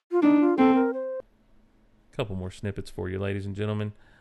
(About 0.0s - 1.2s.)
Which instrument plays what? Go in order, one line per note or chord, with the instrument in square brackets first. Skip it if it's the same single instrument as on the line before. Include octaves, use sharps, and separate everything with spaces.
[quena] F4
[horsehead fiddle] D4 [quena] D#4
[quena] F4
[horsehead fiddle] C4 [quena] A4
[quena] A#4
C5